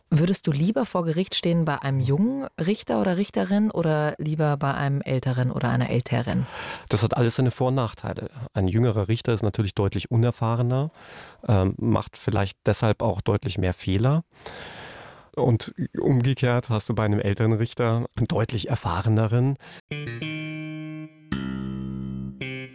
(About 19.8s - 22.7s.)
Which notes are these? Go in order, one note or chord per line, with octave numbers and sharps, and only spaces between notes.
D3
A#2
D#3
C2
C3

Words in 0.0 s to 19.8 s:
Würdest du lieber vor Gericht stehen bei einem jungen Richter oder Richterin oder lieber bei einem älteren oder einer älteren? Das hat alles seine Vor- und Nachteile. Ein jüngerer Richter ist natürlich deutlich unerfahrener macht vielleicht deshalb auch deutlich mehr Fehler. Und umgekehrt hast du bei einem älteren Richter einen deutlich erfahreneren,